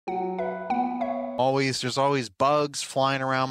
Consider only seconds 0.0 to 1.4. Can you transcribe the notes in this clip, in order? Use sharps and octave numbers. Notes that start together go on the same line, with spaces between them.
F#3 F#5
B4 E5
B3 F#5
C#5 E5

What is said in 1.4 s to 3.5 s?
always, there's always bugs flying around